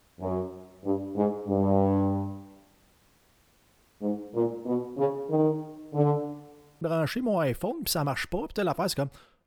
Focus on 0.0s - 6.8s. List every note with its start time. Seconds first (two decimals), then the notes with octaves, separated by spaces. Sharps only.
0.21 F#2
0.85 G2
1.16 G#2
1.48 G2
4.02 G#2
4.35 A#2
4.66 B2
4.98 C#3
5.30 D#3
5.94 D3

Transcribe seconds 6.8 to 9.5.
branché mon iPhone, puis ça marche pas. Puis l'affaire, c'est comme